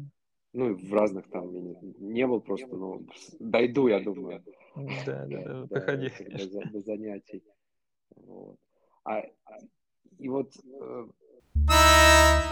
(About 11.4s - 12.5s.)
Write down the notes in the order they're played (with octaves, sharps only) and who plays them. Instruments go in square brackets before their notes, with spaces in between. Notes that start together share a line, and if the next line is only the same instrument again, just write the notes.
[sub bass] D2
[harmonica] D#4 E4 E6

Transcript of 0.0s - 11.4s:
ну, в разных там, я не, не был просто, но дойду, я думаю. Да, да, да, приходи. До, до занятий. Вот. А, и вот э,